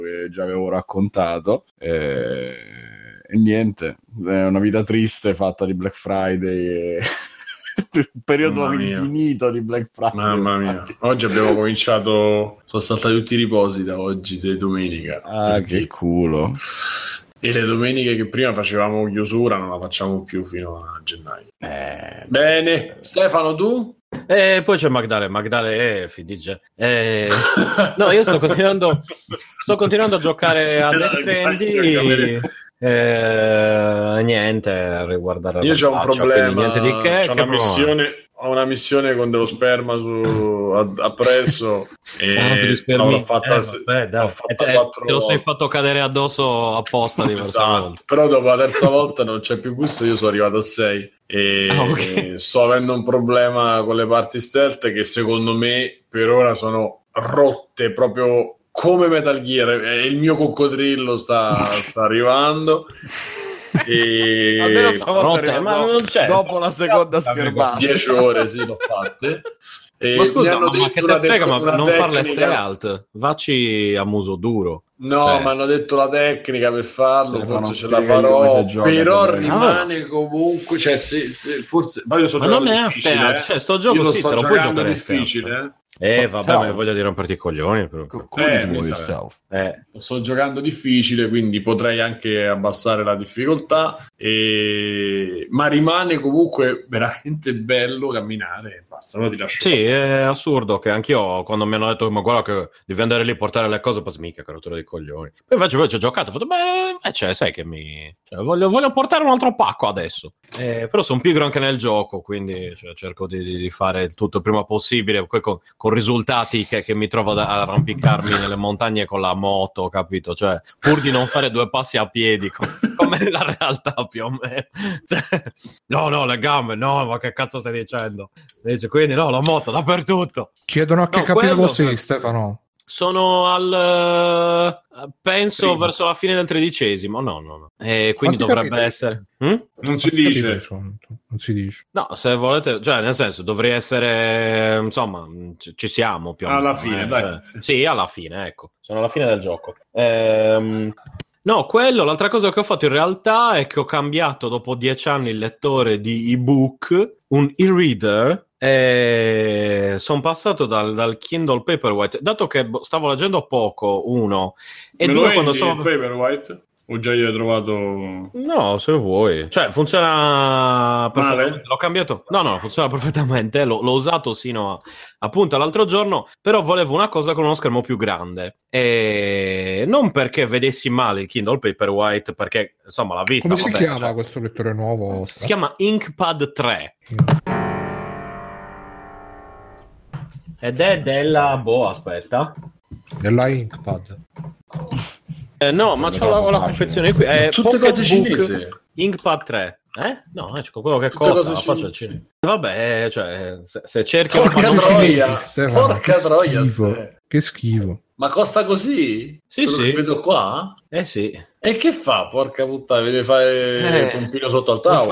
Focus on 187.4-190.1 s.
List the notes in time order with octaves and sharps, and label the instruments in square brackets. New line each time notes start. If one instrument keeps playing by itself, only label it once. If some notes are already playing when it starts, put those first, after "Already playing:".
[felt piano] A#1 G2 D3 F#3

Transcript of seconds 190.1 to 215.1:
Ed è della. Boh, aspetta. Della Inkpad. Eh, no, ma c'ho la, la confezione qui. È Tutte cose cinesi. Inkpad 3. Eh? No, eh, quello che Tutte costa, cose la faccia al cinese. Vabbè, eh, cioè, se, se cerchi Porca troia! Porca che troia. Che schifo. Ma costa così? Sì, Quello sì. vedo qua? Eh sì. E che fa? Porca puttana, deve fare Eh, il pompino sotto al tavolo.